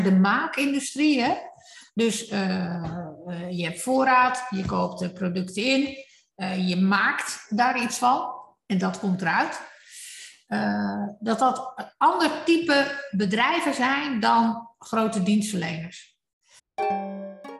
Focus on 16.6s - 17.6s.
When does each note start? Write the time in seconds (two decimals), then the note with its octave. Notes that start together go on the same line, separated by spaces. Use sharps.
16.78 F#4 G#4 D#5 G5 A5
16.90 G3 D5
17.44 C#4 A#4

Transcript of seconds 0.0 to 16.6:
de maakindustrie. Hè? Dus uh, uh, je hebt voorraad, je koopt de producten in, je maakt daar iets van en dat komt eruit. dat dat een ander type bedrijven zijn dan grote dienstverleners.